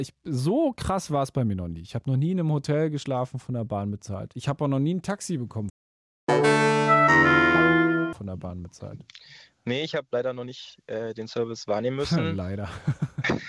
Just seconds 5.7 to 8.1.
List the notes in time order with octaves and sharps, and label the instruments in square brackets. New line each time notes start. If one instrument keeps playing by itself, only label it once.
[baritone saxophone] B2 [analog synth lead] D3
[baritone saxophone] A3
[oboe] E5
[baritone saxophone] E2 [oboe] A#5
[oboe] F4
[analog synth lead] E3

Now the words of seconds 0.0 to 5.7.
ich so krass war es bei mir noch nie. Ich habe noch nie in einem Hotel geschlafen von der Bahn bezahlt. Ich habe auch noch nie ein Taxi bekommen